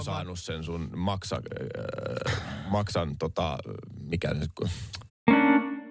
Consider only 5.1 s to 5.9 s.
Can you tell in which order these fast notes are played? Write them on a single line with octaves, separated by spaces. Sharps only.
A#3 C#4 D4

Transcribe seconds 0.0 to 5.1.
saanut sen sun maksa, äh, maksan tota, mikä se, kun-